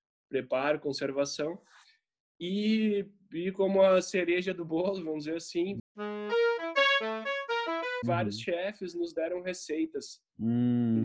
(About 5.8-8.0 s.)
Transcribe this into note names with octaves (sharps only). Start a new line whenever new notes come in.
G#3
A#4
E4
C#5
A3
C#5
A#4
E4
B4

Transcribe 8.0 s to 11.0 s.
vários chefes nos deram receitas. Uhum.